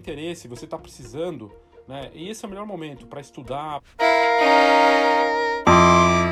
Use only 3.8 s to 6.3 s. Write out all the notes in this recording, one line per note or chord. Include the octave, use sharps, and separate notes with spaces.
E4 A#4 F5
C#4 D#4
F2 E4 C6 D6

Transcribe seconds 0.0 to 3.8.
interesse, você está precisando, né? E esse é o melhor momento para estudar,